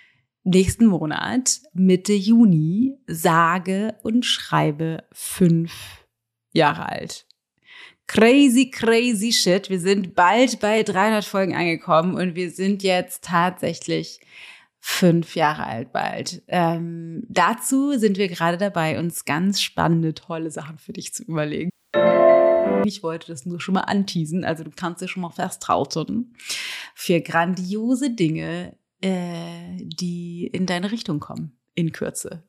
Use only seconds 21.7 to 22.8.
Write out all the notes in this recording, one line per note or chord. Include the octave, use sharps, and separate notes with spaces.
F3 A3 C4 F4 A4 D5
F5
E5
E5
G3 B3 D4